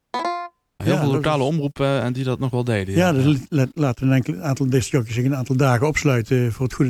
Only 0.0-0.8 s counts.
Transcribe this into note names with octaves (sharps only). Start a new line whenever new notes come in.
B3
E4
F4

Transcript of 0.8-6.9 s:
Heel veel lokale omroepen en die dat nog wel deden. Ja, ja dus laten een aantal discjockeys zich een aantal dagen opsluiten voor het goede